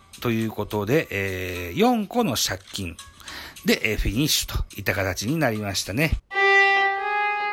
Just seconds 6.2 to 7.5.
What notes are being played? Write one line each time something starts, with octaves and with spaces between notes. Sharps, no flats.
G4
G#4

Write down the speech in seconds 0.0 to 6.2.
ということで、えー、4個の借金 で、えー、フィニッシュといった形になりましたね。